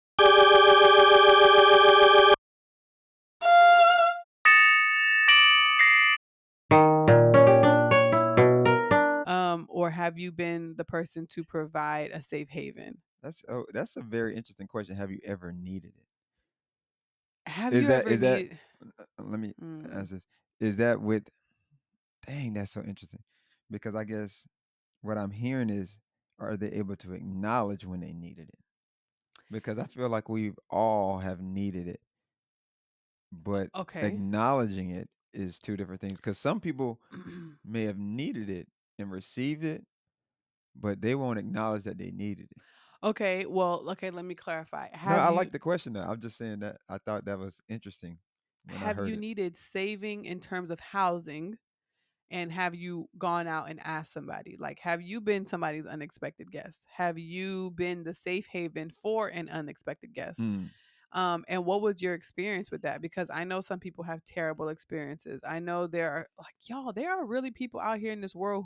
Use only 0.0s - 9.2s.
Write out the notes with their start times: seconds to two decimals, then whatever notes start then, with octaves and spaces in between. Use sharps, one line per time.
0.19 G4 G#4 D5 G#5 D6 G6
3.44 F5
4.45 D#6 A6 A#6 C#7 E7
5.28 D6 A#6 D7 F#7
5.79 A#6 C7
6.71 D#3
7.08 A#2
7.34 C#4
7.47 G4
7.63 D4
7.91 C#5
8.12 E4
8.37 B2
8.65 A#4
8.91 D4